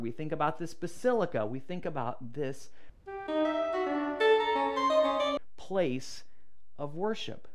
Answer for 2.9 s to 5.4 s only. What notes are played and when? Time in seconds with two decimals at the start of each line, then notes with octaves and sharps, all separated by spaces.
3.07 G4
3.28 D#4
3.45 E5
3.73 F#4
3.86 D4
4.21 A4
4.40 A#5
4.55 C#4
4.77 C6
4.90 D#5
5.04 C#4
5.20 D5